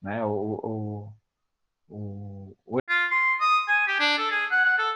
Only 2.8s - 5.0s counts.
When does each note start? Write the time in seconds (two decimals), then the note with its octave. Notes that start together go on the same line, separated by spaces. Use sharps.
2.89 F4
3.11 C6
3.40 D#6
3.68 G#5
3.87 G4
4.00 D4
4.18 A4
4.31 G#4
4.51 F#5
4.65 F#5
4.78 A4